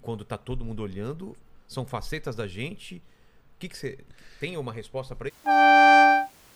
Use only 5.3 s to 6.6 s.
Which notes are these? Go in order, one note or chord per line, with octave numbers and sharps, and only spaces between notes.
D4 G5